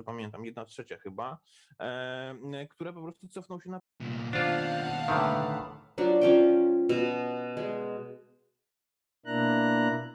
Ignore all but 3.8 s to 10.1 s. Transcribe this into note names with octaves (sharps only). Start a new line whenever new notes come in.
C2 A#2
D#2 B2 D4 F4 C5 F5 F#5 A5
A2 D3 D#3 B4 E5
F3 F#3 D4
F3 C#4 G5
B2
G#3
B2 A#3 D4 E4 A#5 F#6